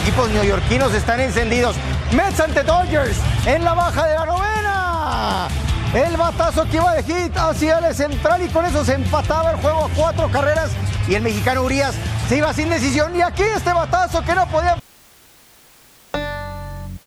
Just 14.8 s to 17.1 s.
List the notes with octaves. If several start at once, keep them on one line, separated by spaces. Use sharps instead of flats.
F#1 D4